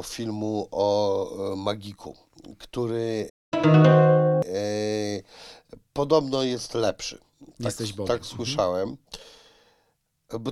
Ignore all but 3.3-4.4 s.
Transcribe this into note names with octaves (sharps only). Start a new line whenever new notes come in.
E4
D#3
F#4
C4